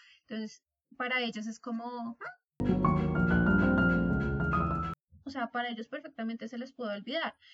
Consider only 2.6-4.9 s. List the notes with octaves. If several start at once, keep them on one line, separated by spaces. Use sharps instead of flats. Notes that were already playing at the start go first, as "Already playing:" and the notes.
Already playing: G1 B3 A#5
F#3
D#2 C#6
A#3
A#1 F6
A#1 F#6
G2 F6
C4 F6
A#1 F6
A3
C#2
C#2
E2 F6
D#6
E2 E6
E6